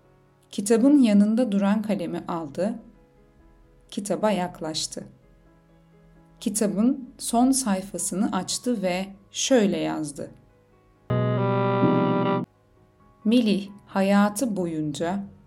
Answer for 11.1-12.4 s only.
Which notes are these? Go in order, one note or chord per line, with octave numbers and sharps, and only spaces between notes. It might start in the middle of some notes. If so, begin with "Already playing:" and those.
Already playing: B2 F#3 G#3 B3
G3
C3 F3 G#3 B3 D#4
G3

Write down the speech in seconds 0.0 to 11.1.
Kitabın yanında duran kalemi aldı, kitaba yaklaştı. Kitabın son sayfasını açtı ve şöyle yazdı.